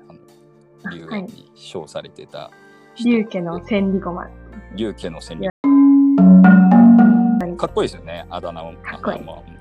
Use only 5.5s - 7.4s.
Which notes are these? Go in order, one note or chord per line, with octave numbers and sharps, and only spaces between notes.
C#4
F#3
G#3
A#3
G#3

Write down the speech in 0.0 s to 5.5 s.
あのに称されてた竜家の千里駒竜家の千里。